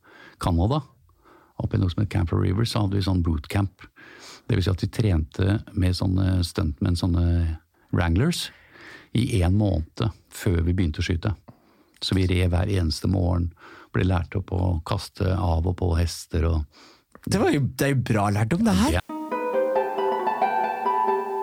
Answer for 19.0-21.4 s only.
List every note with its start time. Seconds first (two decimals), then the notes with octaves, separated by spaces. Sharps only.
19.09 D#4
19.31 D#4 B4
19.53 G4 C5
19.75 G4 A5
19.98 B4 B5
20.12 B5
20.19 F#4
20.27 A5
20.41 B4 G5
20.63 B4 A5
20.85 G4 B5
21.07 G4 A5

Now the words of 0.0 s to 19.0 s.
Canada, oppe i noe som het Camper River, så hadde vi sånn bootcamp. Det vil si at vi trente med sånne stuntmenn, sånne wranglers, i en måned før vi begynte å skyte. Så vi red hver eneste morgen, ble lært opp å kaste av og på hester. og Det, var jo, det er jo bra lærdom, det Det her.